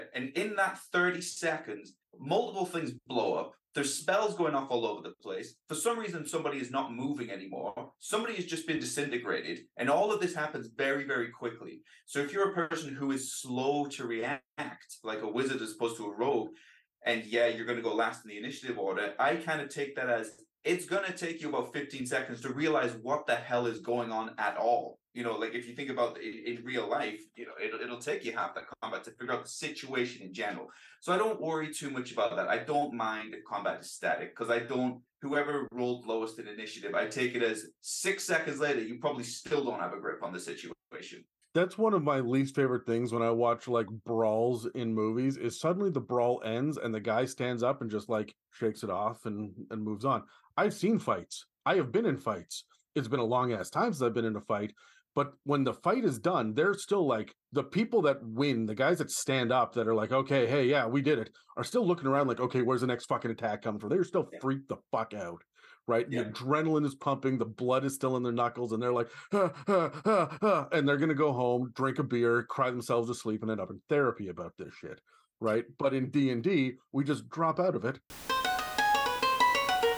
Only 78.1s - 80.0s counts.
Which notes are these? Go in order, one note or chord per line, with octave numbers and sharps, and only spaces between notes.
C5
F#5
D#5
G#5
C#5
B4
C5
B5
C#5
F#5
A#4